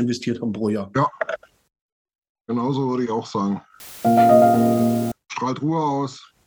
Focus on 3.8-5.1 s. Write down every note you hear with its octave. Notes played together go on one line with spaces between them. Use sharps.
A#2 F5
F5
A#2 D#5
F5
A#2 F5
A#2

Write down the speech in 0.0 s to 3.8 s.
investiert haben pro Jahr. Ja. Genauso würde ich auch sagen.